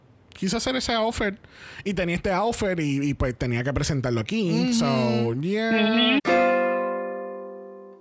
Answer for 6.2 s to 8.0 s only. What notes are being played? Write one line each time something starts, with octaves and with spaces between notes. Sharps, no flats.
G3 B3 F4 C5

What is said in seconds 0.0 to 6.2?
quise hacer ese offer y tenía este offer y, y, pues tenía que presentarlo aquí." So, yeah.